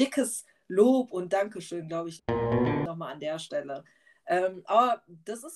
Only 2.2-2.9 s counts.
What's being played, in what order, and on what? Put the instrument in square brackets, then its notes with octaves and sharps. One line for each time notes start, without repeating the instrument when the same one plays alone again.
[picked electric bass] A#2
B2
D3